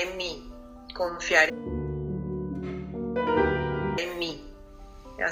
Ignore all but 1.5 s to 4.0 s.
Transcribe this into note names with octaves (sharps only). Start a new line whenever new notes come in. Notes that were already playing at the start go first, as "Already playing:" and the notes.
Already playing: D3 A#3 B4
D2
F#3
C#3
A#3
B4
A#4
D2 G4
G3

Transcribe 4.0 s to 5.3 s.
en mí, ha